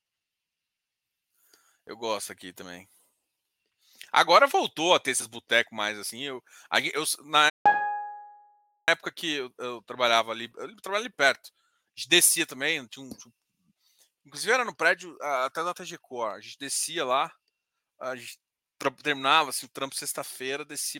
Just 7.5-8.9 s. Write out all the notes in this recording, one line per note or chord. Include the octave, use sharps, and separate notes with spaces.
G#5